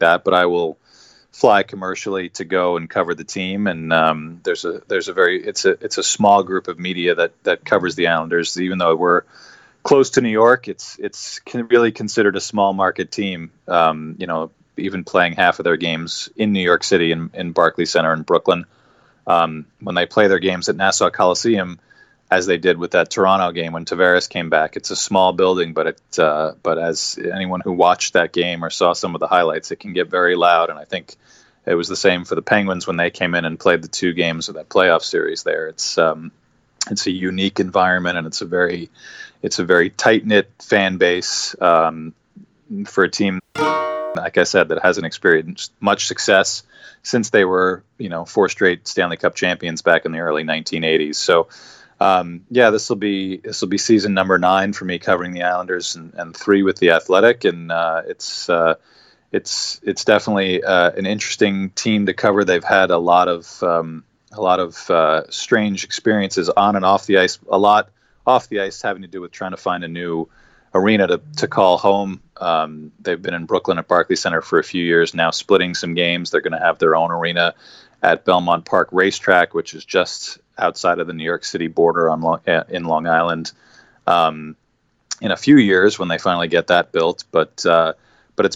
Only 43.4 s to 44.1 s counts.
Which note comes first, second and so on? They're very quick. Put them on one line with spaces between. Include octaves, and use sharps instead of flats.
F5 A#4 D#4 F#5 F#4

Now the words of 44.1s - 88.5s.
like I said, that hasn't experienced much success since they were, you know, four straight Stanley Cup champions back in the early 1980s. So, um, yeah, this will be this will be season number nine for me covering the Islanders and, and three with the Athletic, and uh, it's uh, it's it's definitely uh, an interesting team to cover. They've had a lot of um, a lot of uh, strange experiences on and off the ice, a lot off the ice having to do with trying to find a new arena to, to call home. Um, they've been in Brooklyn at Barclays Center for a few years now, splitting some games. They're going to have their own arena at Belmont Park Racetrack, which is just outside of the New York City border on Long, uh, in Long Island. Um, in a few years, when they finally get that built, but uh, but it's